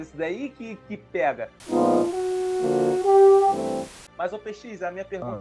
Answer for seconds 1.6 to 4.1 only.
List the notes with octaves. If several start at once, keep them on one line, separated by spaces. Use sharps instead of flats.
A#2 F3 G#3 B3 D#4 F4
F#4
D3 F3 A#3
G4
G2 E3 A3 C4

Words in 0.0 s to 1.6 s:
Isso daí que, que pega.